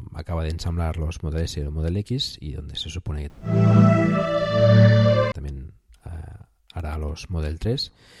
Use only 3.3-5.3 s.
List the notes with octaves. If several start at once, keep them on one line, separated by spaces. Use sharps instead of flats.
A2 E3 G3 E5
D5
A2 F#3 A3
C5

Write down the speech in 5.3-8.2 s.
también eh, hará los Model 3